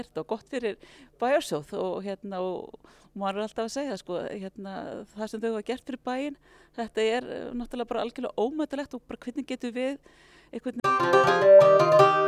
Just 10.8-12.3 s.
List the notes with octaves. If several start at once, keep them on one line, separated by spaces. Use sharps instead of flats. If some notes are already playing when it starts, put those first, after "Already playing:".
C4 G4
F3 F4
G4
F3 F4 G#4
G3
D#3 G4
D#3 F4
F4
D#3 G4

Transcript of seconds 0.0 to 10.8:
gert og gott fyrir bæjarsjóð og, hérna, og, og maður er alltaf að segja sko, hérna, það sem þau hafa gert fyrir bæin, þetta er eh, náttúrulega bara algjörlega ómöndilegt og bara hvernig getur við einhvern